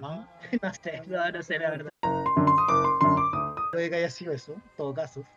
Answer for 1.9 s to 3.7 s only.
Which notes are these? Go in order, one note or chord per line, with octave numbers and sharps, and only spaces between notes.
F#1 A#5
C6
F#2 D3
C6
D#6
F#1 D6
C6
F#2 D3 C6
D6
D2 D#6
D#6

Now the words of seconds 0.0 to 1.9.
Ah, No sé, no, no sé la verdad.